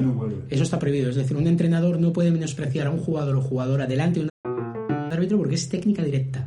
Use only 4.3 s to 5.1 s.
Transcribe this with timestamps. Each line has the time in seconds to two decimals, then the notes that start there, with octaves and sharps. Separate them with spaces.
4.45 B2
4.57 A#2
4.75 A3
4.89 D3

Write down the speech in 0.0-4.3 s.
no. Eso está prohibido. Es decir, un entrenador no puede menospreciar a un jugador o jugadora delante de un